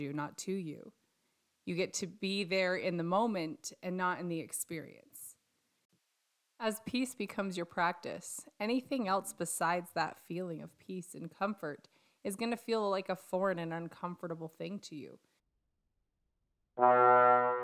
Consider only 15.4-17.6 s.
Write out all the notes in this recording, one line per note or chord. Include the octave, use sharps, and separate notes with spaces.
B2